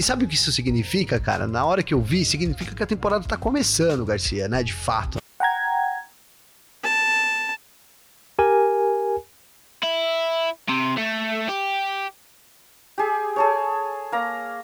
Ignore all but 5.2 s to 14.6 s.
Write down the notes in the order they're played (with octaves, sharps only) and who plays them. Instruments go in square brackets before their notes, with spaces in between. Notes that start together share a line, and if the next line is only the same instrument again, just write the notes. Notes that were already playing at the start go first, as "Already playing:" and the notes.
[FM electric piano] F#5 G5 A#5 G#6
[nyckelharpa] A5
[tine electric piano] G4 A#4 G#5
[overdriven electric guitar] E4
C3
A3
G4
[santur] G4 G#4
G#4 A4 C#5
A#3 F5 A#5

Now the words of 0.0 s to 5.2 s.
sabe o que isso significa, cara? Na hora que eu vi, significa que a temporada tá começando, Garcia, né? De fato,